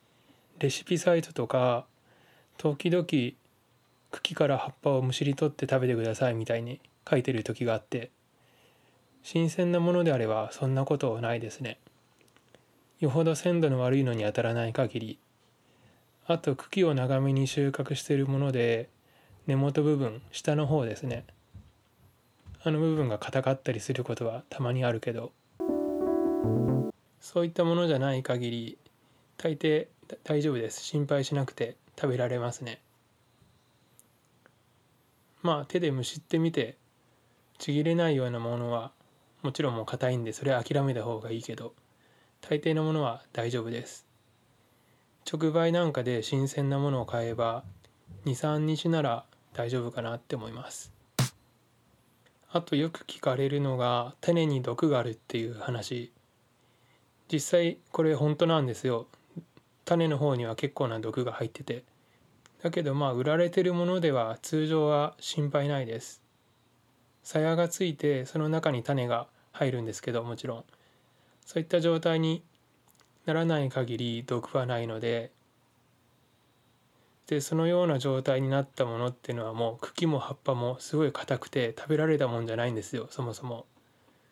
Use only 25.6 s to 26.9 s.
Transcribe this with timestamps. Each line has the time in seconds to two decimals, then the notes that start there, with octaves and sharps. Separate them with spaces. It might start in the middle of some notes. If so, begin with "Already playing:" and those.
Already playing: E4 F#4
25.69 D4
25.88 E4
26.01 F#4
26.06 E4
26.25 D4
26.43 A2 A3
26.56 B2
26.68 C3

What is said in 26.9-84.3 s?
そういったものじゃない限り大抵大丈夫です。心配しなくて食べられますね。まあ手でむしってみてちぎれないようなものはもちろんもう硬いんでそれは諦めた方がいいけど大抵のものは大丈夫です。直売なんかで新鮮なものを買えば 23日なら大丈夫かなって思います。あとよく聞かれるのが種に毒があるっていう話。実際これ本当なんですよ。種の方には結構な毒が入ってて。だけどまあ売られてるものでは通常は心配ないです。鞘がついてその中に種が入るんですけどもちろん。そういった状態にならない限り毒はないので。でそのような状態になったものっていうのはもう茎も葉っぱもすごい硬くて食べられたもんじゃないんですよそもそも。